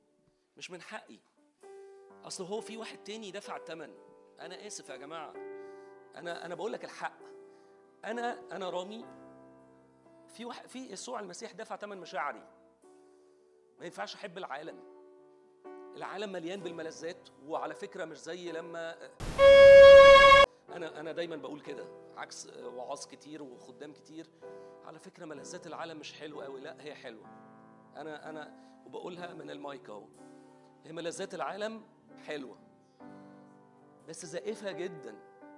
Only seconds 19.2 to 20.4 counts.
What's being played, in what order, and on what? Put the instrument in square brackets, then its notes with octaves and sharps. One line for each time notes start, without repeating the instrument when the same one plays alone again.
[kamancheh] C#5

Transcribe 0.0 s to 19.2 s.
مش من حقي. أصل هو في واحد تاني دفع الثمن أنا آسف يا جماعة. أنا أنا بقول لك الحق. أنا أنا رامي. في واحد في يسوع المسيح دفع ثمن مشاعري. ما ينفعش أحب العالم. العالم مليان بالملذات وعلى فكرة مش زي لما